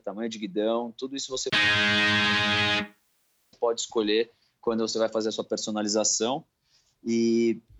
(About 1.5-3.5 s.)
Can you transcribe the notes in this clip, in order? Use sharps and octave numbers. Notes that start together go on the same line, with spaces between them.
G#3 D#4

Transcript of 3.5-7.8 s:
pode escolher quando você vai fazer a sua personalização e,